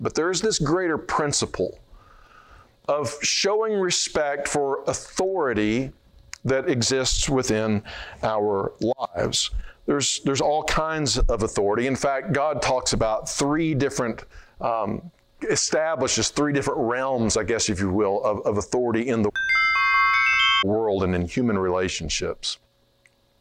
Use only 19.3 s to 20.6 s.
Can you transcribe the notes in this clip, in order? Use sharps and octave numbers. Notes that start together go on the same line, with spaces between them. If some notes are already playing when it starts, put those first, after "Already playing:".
G6
C7
E6
C7
C#6
C#6
G6 C#7
E7
E6
G7